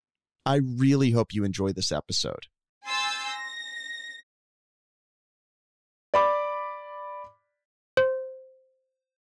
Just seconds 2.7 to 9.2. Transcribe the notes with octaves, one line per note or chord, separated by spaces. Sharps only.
G#5 C6 E6 G6 A6
A#6
D5 B5 D6
C5